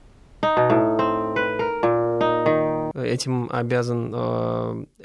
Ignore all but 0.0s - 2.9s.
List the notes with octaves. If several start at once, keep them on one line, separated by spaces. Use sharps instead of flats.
D#4
B2
A2
C4
B4
A#4
A#2
D#4
D#3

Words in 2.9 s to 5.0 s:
Этим обязан, э,